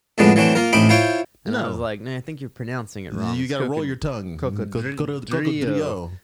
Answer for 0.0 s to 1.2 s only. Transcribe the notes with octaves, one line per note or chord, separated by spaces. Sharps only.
F2 A2 D3 G#3 B3 D4
E3 F#3 A3 C4 D4
A#3 F4 A#4
A1 A2 C4 D#4 B5 D6
E4 F4 C5 C#5 G5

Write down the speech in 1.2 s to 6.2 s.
And I was like, "No, I think you're pronouncing it wrong." you got to roll your tongue. Cocodrillo. Cocodrillo.